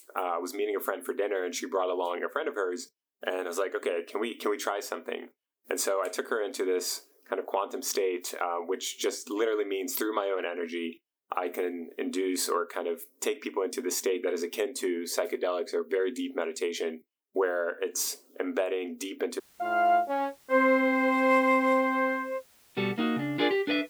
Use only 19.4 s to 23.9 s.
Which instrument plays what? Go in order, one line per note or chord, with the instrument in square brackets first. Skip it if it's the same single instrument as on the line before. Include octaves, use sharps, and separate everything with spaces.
[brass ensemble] A2 F4 F5
C#4
[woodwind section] C4 C5
[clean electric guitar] B2 G3 F#4 A4
A#3 D#4 F#4
C#3 D4
D4 F4 G#4 A#4 D5
G4
D4 A4 B4 D5 E5